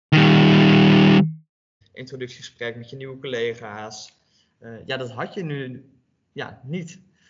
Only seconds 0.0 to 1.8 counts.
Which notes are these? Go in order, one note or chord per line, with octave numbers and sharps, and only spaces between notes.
D#3 G3